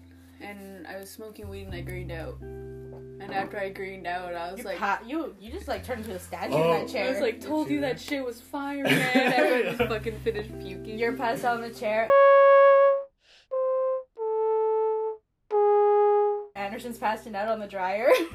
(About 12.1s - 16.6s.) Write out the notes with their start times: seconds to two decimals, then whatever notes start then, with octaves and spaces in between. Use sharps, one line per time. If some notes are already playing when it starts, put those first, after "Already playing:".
Already playing: C#5
13.52 C5
14.19 A4
15.53 G#4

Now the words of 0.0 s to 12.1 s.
and I was smoking weed and I greened out. And after I greened out, I was You, like, pa- you you just like turned into a statue Oh. in that chair. I was like, told you that shit was fire, man. I just fucking finished puking. You're passed out on the chair.